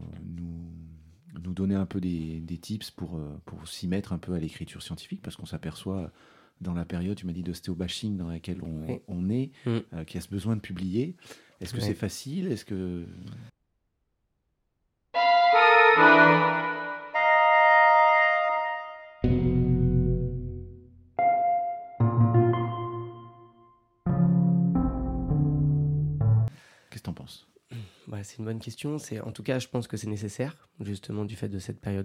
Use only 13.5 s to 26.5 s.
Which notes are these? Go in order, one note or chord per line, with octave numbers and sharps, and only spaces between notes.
F5 B5
A4 A#4 D#6
E3 D4 A#4 B4 B5
D#5 F5 A#5
F1 B2
F5
A#2
A#2
F4
C6
C#3 F3
F1 A#1 C4
E1 D3
A2